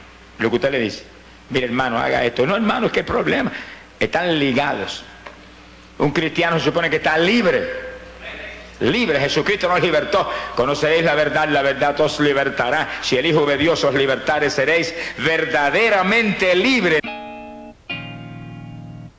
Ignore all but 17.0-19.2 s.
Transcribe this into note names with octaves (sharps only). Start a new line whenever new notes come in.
A#3 D4 A4 D#5 G#5
A#2 D#3 F3 C#4 F4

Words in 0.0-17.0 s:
lo que usted le dice. Mire, hermano, haga esto. No, hermano, es que problema. Están ligados. Un cristiano se supone que está libre. Libre, Jesucristo nos libertó. Conoceréis la verdad, la verdad os libertará. Si el Hijo de Dios os libertare, seréis verdaderamente libre.